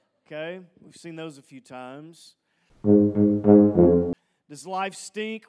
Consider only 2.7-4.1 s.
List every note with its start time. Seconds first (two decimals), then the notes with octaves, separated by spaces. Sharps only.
2.85 G#2
3.15 G#2
3.45 G#2
3.75 F2